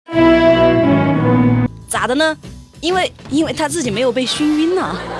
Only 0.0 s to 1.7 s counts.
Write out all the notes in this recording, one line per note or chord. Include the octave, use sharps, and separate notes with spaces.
B1 B2 E4
B1 B2
G#1 F#2 D#3 C#4
A#1 A#2 B3